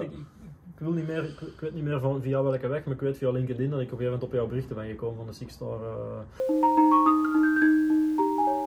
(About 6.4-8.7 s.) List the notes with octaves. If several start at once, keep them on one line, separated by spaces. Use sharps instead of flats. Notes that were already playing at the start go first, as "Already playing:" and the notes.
Already playing: C5
D#4
A#5
D#4 A#5
C#6
D#4 D#6
F6
D#4
G6
G6
D#4 G#6
D#4
G4 A#5
G#5
C#5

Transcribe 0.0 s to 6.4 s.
ik, ik wil niet meer, ik, ik weet niet meer van via welke weg, maar ik weet via LinkedIn dat ik op een gegeven moment op jouw berichten ben gekomen van de Six Star eh,